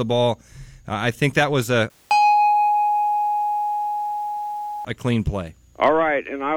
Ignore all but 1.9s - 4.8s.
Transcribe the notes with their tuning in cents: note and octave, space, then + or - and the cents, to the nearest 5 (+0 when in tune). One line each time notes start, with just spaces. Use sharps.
G#5 +5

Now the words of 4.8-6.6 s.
a clean play. All right, and I